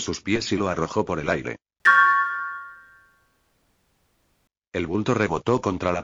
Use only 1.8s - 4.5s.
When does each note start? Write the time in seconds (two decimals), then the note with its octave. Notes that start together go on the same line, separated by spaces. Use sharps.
1.85 C#6 F6 G6 A6 A#6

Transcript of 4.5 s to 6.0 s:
El bulto rebotó contra la